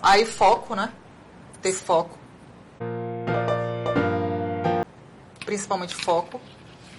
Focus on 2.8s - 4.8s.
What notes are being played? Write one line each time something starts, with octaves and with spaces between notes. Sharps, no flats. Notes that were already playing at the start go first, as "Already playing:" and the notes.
Already playing: A#2 F3 A#3
A#2 F3 A#3 F5
D5
D5
D5
G2 F3 A#3 F5
F3 A#3 G5